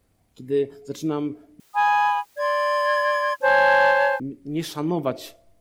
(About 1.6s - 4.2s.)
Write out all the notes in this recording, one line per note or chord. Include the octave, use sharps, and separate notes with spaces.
G#5 B5 D#6
D5 C6 G#6
C5 C#5 G#5 A5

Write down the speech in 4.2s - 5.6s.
nie szanować